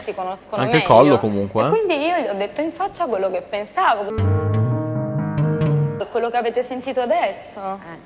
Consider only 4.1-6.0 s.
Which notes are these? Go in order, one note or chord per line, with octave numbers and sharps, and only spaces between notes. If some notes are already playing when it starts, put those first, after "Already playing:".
Already playing: A3
G2
D#3
G#2
D#3
A2
B2
A#2 D#4
G#2 C3
D3
G#2 D#3
D3
D#3 A#3
D#3
D3 A#3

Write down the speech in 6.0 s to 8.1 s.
quello che avete sentito adesso